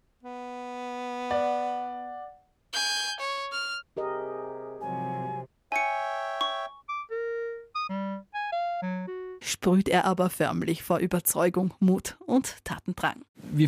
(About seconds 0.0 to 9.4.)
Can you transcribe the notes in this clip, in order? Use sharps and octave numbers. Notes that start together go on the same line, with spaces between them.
B3
D5 F#5
G#5 G6
C#5
F6
C3 G4 G#4 A#4 D#5
G#2 C3 F3 F#3 G#5
C#5 E5 G5 G#5 C#7
C#6
D6
A#4
D#6
G3
G#5
F5
F#3
F#4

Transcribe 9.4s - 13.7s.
sprüht er aber förmlich vor Überzeugung, Mut und Tatendrang. Wir